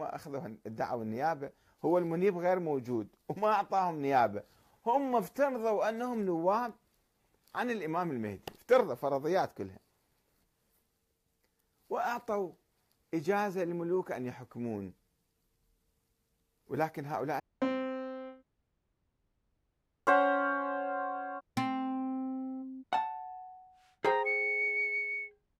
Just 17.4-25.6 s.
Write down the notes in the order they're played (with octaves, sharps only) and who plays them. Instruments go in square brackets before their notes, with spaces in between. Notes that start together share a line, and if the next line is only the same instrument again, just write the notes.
[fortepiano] C4
[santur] C#4 C5 F#5
[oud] C4
[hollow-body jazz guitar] F#5 A5
[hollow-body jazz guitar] G#4 C5 G5 [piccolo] A#5
[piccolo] C#7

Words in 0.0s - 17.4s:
أخذوا ادعوا النيابة. هو المنيب غير موجود وما أعطاهم نيابة. هم افترضوا أنهم نواب عن الإمام المهدي. افترضوا فرضيات كلها. وأعطوا إجازة للملوك أن يحكمون. ولكن هؤلاء